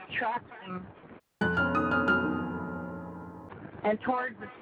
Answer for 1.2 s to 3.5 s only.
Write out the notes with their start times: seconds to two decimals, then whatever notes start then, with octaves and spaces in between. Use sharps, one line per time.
1.41 F2 F#6
1.57 C#4 F6
1.74 D#3 D#6
1.91 C#4 F6
2.08 F#3 F6
2.24 D#3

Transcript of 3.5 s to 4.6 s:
and towards the